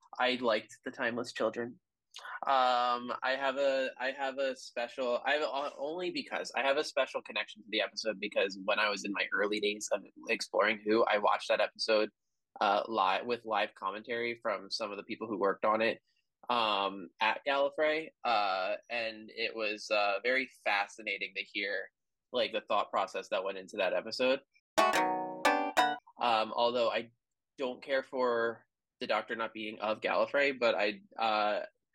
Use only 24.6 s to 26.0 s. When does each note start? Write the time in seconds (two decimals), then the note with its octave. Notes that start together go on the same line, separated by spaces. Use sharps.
24.78 G#3 A3 F#4
24.93 D#3 F#3 B3
25.45 B3 C#4 D4 G4
25.77 D3 A#3 F#5 B5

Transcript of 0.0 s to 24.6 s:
I liked the Timeless Children. Um, I have a I have a special I have only because I have a special connection to the episode because when I was in my early days of exploring Who, I watched that episode uh live with live commentary from some of the people who worked on it um, at Gallifrey, uh, and it was uh, very fascinating to hear like the thought process that went into that episode.